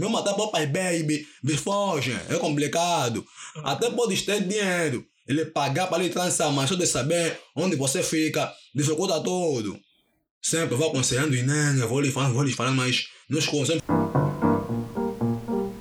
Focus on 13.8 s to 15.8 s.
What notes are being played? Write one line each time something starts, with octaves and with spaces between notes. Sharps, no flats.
G2 E3 A#3
G1
G2 E3 A#3
A#2
G3 A#3
A#2
G3 A#3